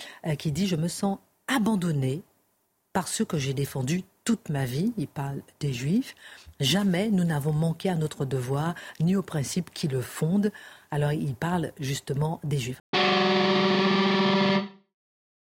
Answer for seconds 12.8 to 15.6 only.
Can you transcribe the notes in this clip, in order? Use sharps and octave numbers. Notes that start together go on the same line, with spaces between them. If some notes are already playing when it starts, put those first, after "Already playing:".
G3 F#4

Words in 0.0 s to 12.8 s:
Euh, Qui dit Je me sens abandonné par ceux que j'ai défendus toute ma vie, il parle des juifs, jamais nous n'avons manqué à notre devoir ni aux principes qui le fondent. Alors il parle justement des Juifs.